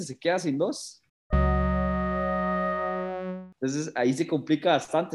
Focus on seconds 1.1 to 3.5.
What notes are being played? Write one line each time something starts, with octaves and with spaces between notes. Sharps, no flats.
C#2 F#3 D#5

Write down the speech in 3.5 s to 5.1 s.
Entonces ahí se complica bastante.